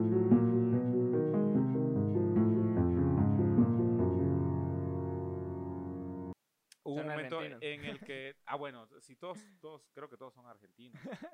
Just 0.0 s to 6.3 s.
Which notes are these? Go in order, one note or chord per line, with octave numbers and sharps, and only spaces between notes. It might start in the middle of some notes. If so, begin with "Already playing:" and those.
Already playing: A2 F3
F#3
A#2
F#3
B2
F#3
D#3
G#3
C3
D#3
G#2
F3
A2
F3
F2
C#3
G#2
F3
A#2
F3
F#2
C#3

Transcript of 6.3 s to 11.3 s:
hubo un momento argentinos. en el que, ah bueno, si todos, todos, creo que todos son argentinos,